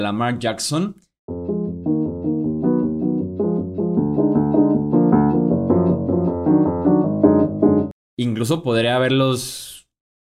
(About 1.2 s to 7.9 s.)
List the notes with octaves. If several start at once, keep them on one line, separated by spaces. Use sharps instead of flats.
F2
F3 G#3
F2
D#3 A#3
F2
D#3 A#3
D#2
D#3 F#3 B3
D#2
D#3 F#3 B3
F#2
F3 G#3
F#2
F3 G#3
D2
D3 G#3 D#4
D2
D3 G#3 D#4
D2
D3 F3 A#3
D2
D3 F3 A#3
F#1
F#2 F3
F#1
F#2 F3
F2
D#3 F#3 D4
F2
D#3 F#3 D4
G#1
F#2 D3 G#3 D#4
G#1
F#2 D3 G#3 D#4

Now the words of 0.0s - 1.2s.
Lamar Jackson,